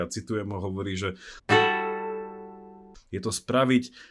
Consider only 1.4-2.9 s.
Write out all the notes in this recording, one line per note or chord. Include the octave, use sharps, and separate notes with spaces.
G3 E4 F#4 A4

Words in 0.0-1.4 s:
a citujem ho, hovorí, že